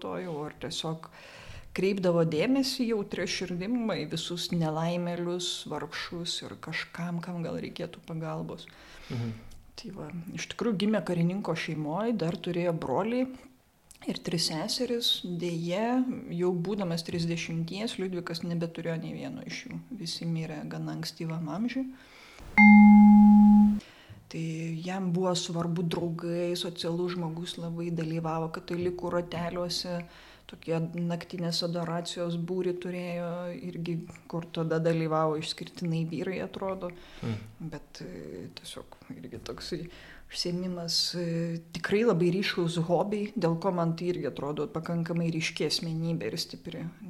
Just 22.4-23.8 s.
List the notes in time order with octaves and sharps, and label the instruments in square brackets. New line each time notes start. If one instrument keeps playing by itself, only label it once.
[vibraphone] G#3